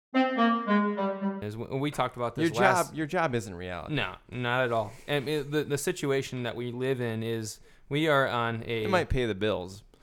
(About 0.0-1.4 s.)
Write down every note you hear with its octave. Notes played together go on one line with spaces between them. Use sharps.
C4
A#3
G#3
G3
G3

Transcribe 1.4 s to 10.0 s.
Is when we talked about this your last. job. Your job isn't reality. No, not at all. And it, the the situation that we live in is we are on a It might pay the bills.